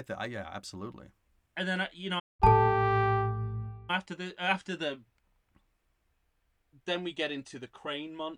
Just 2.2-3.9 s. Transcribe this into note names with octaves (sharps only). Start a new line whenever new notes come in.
A#1 A2 G4 A4 A5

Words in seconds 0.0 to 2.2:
th- I, yeah, absolutely. and then uh, you know